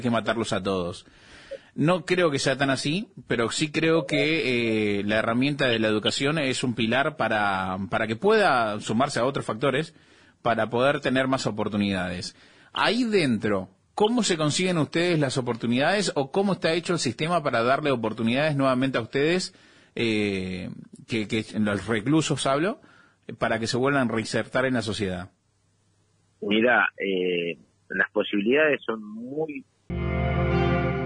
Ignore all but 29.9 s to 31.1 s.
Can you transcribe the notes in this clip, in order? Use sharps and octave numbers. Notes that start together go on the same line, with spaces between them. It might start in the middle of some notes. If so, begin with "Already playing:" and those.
Already playing: D2 C3 F3
G4